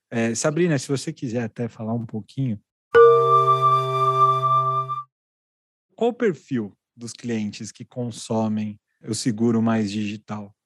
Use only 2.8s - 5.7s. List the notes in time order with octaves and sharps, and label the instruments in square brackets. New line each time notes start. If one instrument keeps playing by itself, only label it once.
[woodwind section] C3 D6 [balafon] A#4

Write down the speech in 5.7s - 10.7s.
qual o perfil dos clientes que consomem o seguro mais digital?